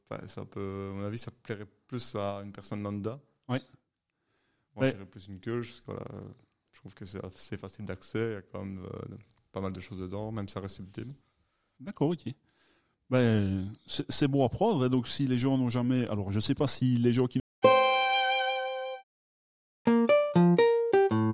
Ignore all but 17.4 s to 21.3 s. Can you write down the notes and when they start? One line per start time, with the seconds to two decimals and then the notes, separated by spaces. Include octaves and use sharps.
17.64 C5 G5
19.87 A#3
20.09 D5
20.36 F3
20.58 A#4
20.93 G4
21.11 A2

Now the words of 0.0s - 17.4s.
ça peut, à mon avis, ça plairait plus à une personne lambda. Ouais. Moi, Ouais. je dirais plus une Kölsch, parce que voilà, je trouve que c'est assez facile d'accès, il y a quand même euh, pas mal de choses dedans, même ça reste subtil. D'accord, ok. Ben, c'est c'est bon à prendre. Et donc, si les gens n'ont jamais, alors je sais pas si les gens qui